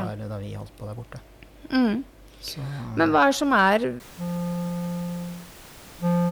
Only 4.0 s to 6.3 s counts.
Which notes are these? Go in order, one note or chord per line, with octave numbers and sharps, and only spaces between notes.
F3
F3